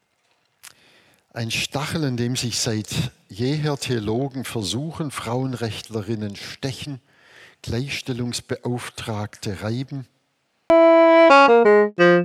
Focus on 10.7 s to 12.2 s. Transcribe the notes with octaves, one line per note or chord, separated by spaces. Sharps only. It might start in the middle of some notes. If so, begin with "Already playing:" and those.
Already playing: E4
C#4
A#3
G#3
F3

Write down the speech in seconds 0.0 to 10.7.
Ein Stachel, in dem sich seit jeher Theologen versuchen, Frauenrechtlerinnen stechen Gleichstellungsbeauftragte reiben